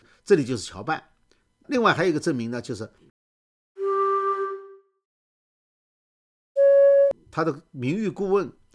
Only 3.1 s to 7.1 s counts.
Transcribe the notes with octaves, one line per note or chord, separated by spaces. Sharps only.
G4
C#5